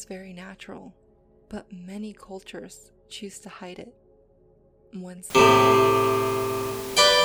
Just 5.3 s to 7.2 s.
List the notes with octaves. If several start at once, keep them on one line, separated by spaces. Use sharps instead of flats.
A2 C3
B4 D5 G5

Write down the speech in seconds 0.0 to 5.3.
very natural, but many cultures choose to hide it. When's